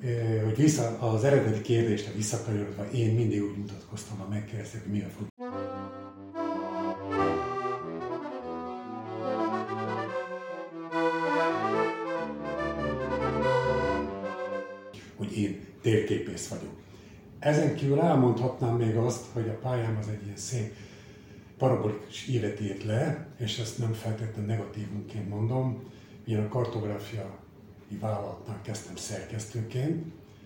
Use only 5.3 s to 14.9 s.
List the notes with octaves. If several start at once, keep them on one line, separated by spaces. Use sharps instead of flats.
B3
G2 C4
G2
G2
G2
G2 E4
F#3
G2
G2
A4
E2 G4
B2
B2
E2
B2 F#4
E4
B2 D4
C4
E2 B3
F#3
A2
F#3
A2 C4
E4
A2
F#4
A2 G4
G4
F#3 B4
D5
F#3 C5
F#3
E3
E3
E3 B4
E3
D4
E3 E4
A2 F#4
G4
E3 A4
E3
C5
D2 B4
E3
C5
D2 D5
C3 D5
D2 C5
B4
C3 A4
G4
A4
C3 B4
D2
G2
G2
F#3 C5
C5
G2
C5
G2